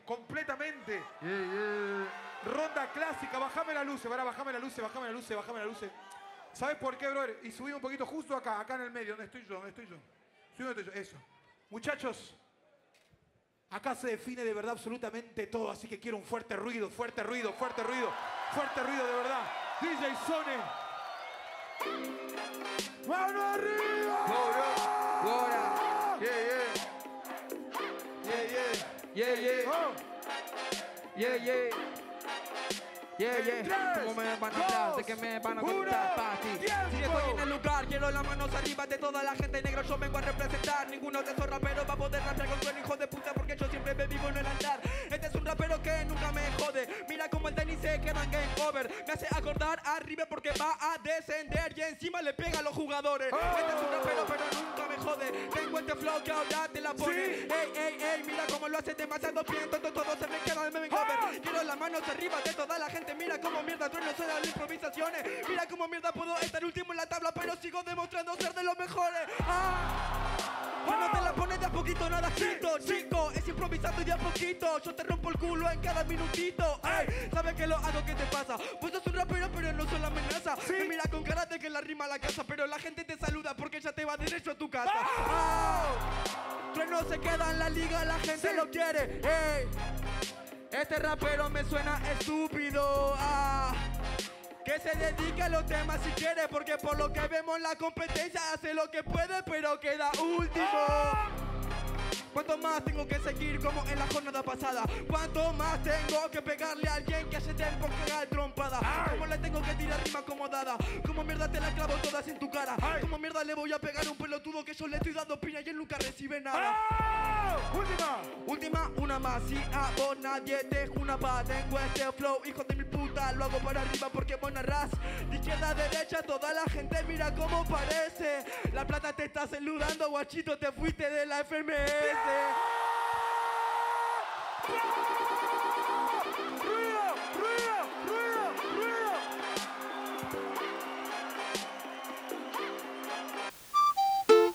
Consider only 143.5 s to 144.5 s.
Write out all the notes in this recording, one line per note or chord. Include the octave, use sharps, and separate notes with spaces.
D6
G5
F4 A4